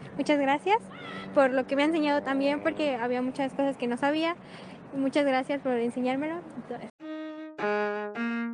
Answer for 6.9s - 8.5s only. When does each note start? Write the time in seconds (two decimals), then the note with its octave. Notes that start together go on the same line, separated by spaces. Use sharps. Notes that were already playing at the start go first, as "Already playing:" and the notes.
7.01 D#4
7.58 G#3
8.15 A#3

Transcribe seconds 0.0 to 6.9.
Muchas gracias por lo que me ha enseñado también, porque había muchas cosas que no sabía. Muchas gracias por enseñármelo.